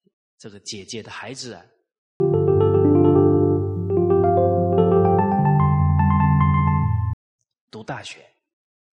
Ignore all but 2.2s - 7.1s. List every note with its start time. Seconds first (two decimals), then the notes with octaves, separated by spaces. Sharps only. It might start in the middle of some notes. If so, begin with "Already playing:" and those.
Already playing: D3 F3 F4 G4
2.34 G2 A4
2.48 G4
2.55 G2
2.61 A4
2.74 F3 G4
2.85 D4
2.95 D3 F4
3.05 A4
3.15 G2 G4
3.35 G2
3.56 G2
3.76 F3
3.90 G4
3.97 F3 F4
4.10 G4
4.17 G2
4.24 F5
4.37 G2 C5
4.58 F3
4.73 G4
4.78 F3 A4
4.92 G4
4.98 G2
5.05 G5
5.18 G3 A5
5.32 G5
5.39 D3
5.45 A5
5.59 F2 C6
5.79 F2
5.99 G3 A5
6.10 C6
6.20 D3 A5
6.41 F2 C6
6.54 C6
6.60 F2
6.67 A5
6.81 A2